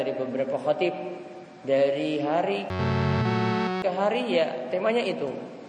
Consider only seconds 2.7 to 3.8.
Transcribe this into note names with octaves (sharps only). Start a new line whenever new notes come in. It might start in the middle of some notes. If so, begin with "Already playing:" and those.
Already playing: F#2
C3 A3
C#3
B2
A#2 F#3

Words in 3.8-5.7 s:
ke hari ya temanya itu